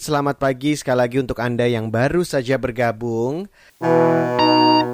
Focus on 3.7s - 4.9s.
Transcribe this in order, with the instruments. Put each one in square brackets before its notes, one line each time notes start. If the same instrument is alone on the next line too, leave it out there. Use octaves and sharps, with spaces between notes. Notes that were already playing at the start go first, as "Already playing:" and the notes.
[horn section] B2 [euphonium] E3
[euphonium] D#4 [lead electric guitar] A#5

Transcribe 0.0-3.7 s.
Selamat pagi sekali lagi untuk Anda yang baru saja bergabung.